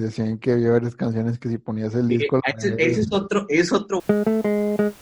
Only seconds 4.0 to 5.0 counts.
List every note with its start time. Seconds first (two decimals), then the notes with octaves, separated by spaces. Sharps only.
4.09 G#3
4.27 A3
4.44 G#3
4.79 G#3